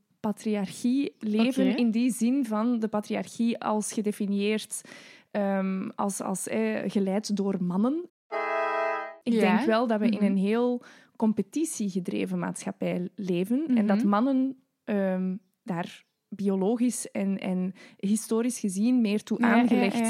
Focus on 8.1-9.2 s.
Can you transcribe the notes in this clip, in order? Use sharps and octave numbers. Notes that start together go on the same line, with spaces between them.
A3 E4 G#4 D#5 E5 G5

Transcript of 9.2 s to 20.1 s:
Ik Ja. denk wel dat we in Mhm. een heel competitiegedreven maatschappij leven. En Mhm. dat mannen ehm, daar biologisch en, en historisch gezien meer toe ja, aangelegd ja.